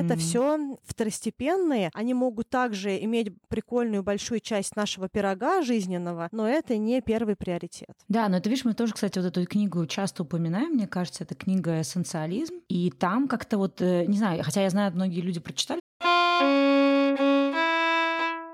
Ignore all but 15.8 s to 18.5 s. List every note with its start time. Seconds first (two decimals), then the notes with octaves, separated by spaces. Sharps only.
16.03 F4
16.40 C#4
17.17 C#4
17.54 E4